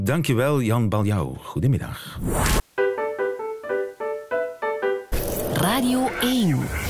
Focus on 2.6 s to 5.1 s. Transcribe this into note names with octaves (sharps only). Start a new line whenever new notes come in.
G4 B4
A4 D5
G4 B4
A4
D5
G4 B4
A4 D5
B4 E5
A4 D5
G4 B4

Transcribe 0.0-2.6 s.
Dankjewel, Jan Baljouw. Goedemiddag.